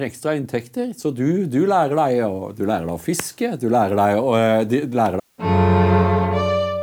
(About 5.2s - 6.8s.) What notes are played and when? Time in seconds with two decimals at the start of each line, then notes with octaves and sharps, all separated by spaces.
5.40 F#2 C#3 F3 A3
6.34 D5